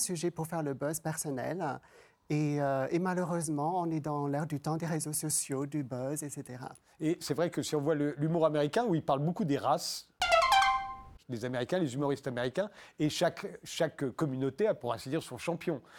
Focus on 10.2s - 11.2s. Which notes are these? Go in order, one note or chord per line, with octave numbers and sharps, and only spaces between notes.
F5
E5
C6
G5
C6